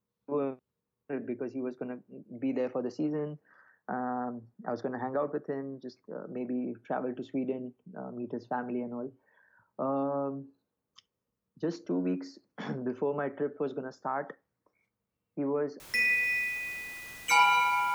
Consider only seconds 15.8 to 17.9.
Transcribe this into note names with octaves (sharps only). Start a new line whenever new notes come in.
B6 D#7
G#5 B5 F6 C#7 D7 F#7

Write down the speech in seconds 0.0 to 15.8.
were because he was gonna be there for the season. Um, I was gonna hang out with him, just uh, maybe travel to Sweden, uh, meet his family and all. Um, just two weeks before my trip was gonna start, he was.